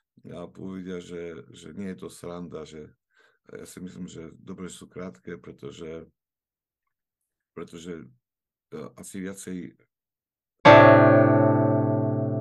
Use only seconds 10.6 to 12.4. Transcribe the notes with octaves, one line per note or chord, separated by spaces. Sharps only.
A2 C3 D4 C#5